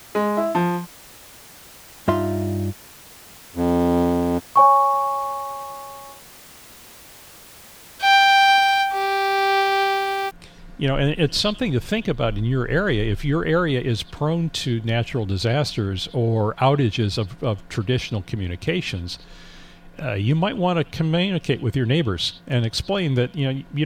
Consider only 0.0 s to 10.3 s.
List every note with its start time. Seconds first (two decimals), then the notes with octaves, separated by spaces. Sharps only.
0.15 G#3
0.37 E4
0.55 F3
2.08 G2 D#4 F4 E5 C6
3.55 F2
4.56 C#5 G#5 C#6
8.01 G5
8.93 G4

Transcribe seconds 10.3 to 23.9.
you know, and it's something to think about in your area. If your area is prone to natural disasters or outages of, of traditional communications, uh, you might want to communicate with your neighbors and explain that you know you